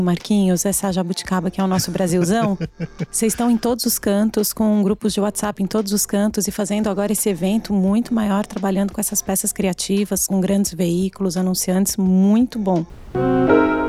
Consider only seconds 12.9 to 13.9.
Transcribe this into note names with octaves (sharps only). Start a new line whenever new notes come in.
C3 F#3 C4 F#4
D#4 G#4 A#4 E5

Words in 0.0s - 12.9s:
Marquinhos, essa jabuticaba que é o nosso Brasilzão. Vocês estão em todos os cantos, com grupos de WhatsApp em todos os cantos e fazendo agora esse evento muito maior, trabalhando com essas peças criativas, com grandes veículos, anunciantes, muito bom.